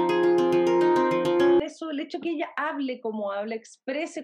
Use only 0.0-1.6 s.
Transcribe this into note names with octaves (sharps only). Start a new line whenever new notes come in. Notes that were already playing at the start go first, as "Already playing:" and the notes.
Already playing: F3 C4 D#4
G#4
F4
C4
F3
A#4
D#4
C4
F3
F3
C#4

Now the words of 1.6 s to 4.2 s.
eso, el hecho que ella hable como habla, exprese